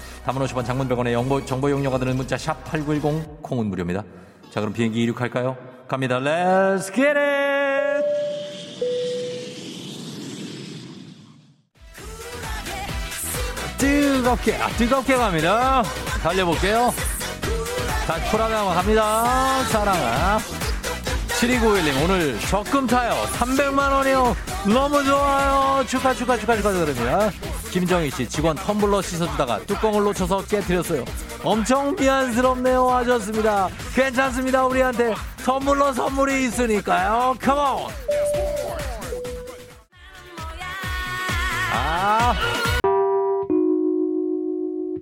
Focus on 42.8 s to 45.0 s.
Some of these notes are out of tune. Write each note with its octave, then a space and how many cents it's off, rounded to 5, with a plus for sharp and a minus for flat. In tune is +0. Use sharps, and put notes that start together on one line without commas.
G4 +0 F5 +0 B5 -30
D#4 +0 F#4 -25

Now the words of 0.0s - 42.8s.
담은 50원 장문 100원의 정보, 정보 용료가 드는 문자 샵 8910 콩은 무료입니다. 자 그럼 비행기 이륙할까요? 갑니다. Let's get it! 뜨겁게 아, 뜨겁게 갑니다. 달려볼게요. 다시 풀어가면 갑니다. 사랑아. 7291님 오늘 적금 타요. 300만 원이요. 너무 좋아요. 축하 축하 축하 축하드립니다. 김정희 씨 직원 텀블러 씻어주다가 뚜껑을 놓쳐서 깨뜨렸어요. 엄청 미안스럽네요 하셨습니다. 괜찮습니다. 우리한테 텀블러 선물이 있으니까요. 컴온. 아,